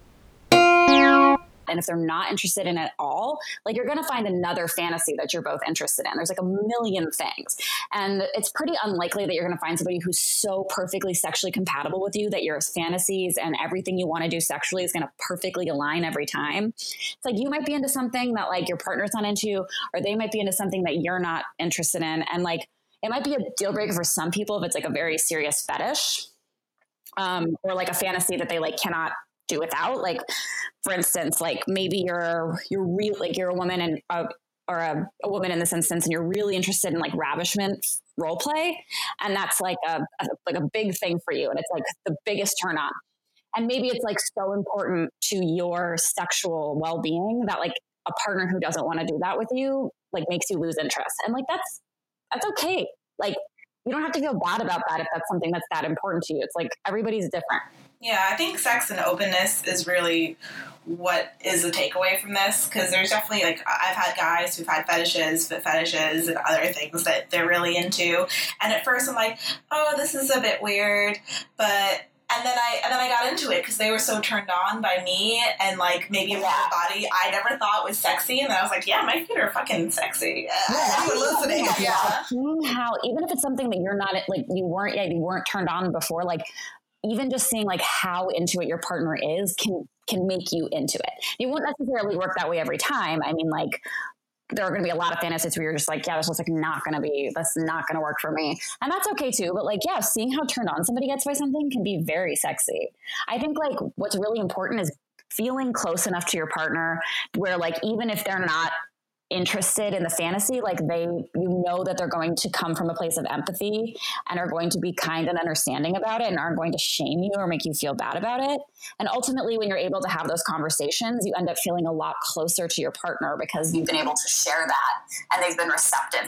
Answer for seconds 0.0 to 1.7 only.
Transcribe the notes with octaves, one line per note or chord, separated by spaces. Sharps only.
F4
C#4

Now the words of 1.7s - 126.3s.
And if they're not interested in it at all, like you're going to find another fantasy that you're both interested in. There's like a million things. And it's pretty unlikely that you're going to find somebody who's so perfectly sexually compatible with you that your fantasies and everything you want to do sexually is going to perfectly align every time. It's like you might be into something that like your partner's not into, or they might be into something that you're not interested in. And like, it might be a deal breaker for some people if it's like a very serious fetish um, or like a fantasy that they like cannot do without. Like, for instance, like maybe you're you're real like you're a woman and uh, or a, a, woman in this instance, and you're really interested in like ravishment role play, and that's like a, a like a big thing for you, and it's like the biggest turn on. And maybe it's like so important to your sexual well being that like a partner who doesn't want to do that with you like makes you lose interest, and like that's that's okay. Like you don't have to feel bad about that if that's something that's that important to you. It's like everybody's different. Yeah, I think sex and openness is really what is the takeaway from this because there's definitely like I've had guys who've had fetishes, but fetishes, and other things that they're really into. And at first, I'm like, oh, this is a bit weird, but and then I and then I got into it because they were so turned on by me and like maybe yeah. my body I never thought was sexy, and then I was like, yeah, my feet are fucking sexy. Yeah, listening. Yeah. How even if it's something that you're not like you weren't yeah you weren't turned on before, like even just seeing like how into it your partner is can can make you into it. It won't necessarily work that way every time. I mean, like there are going to be a lot of fantasies where you're just like, yeah, this is like not going to be, that's not going to work for me. And that's okay too. But like, yeah, seeing how turned on somebody gets by something can be very sexy. I think like what's really important is feeling close enough to your partner where like, even if they're not interested in the fantasy like they you know that they're going to come from a place of empathy and are going to be kind and understanding about it and aren't going to shame you or make you feel bad about it. And ultimately when you're able to have those conversations you end up feeling a lot closer to your partner because you've been able to share that and they've been receptive